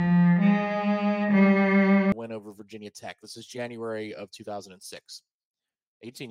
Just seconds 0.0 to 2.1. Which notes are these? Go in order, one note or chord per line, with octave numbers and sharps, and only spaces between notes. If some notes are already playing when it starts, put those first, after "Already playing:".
Already playing: F3
G#3
G3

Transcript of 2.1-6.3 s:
win over Virginia Tech. This is January of 2006, 18